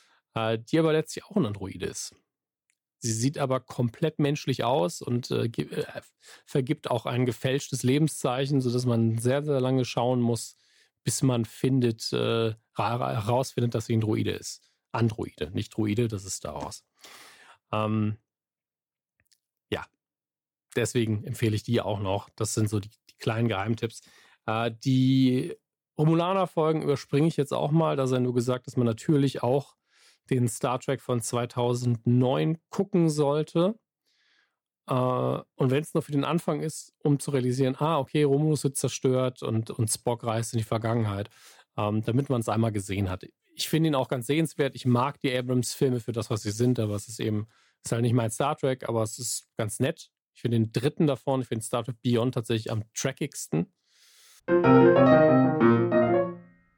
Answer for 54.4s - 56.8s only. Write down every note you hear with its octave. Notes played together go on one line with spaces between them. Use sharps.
F3 C5
C3 A#4
A#4
F3 C5
C3 C#5
D#5
D#3
D#5
C3
D#3
A#2
F3
A#2 D#5
F5
F3
C#5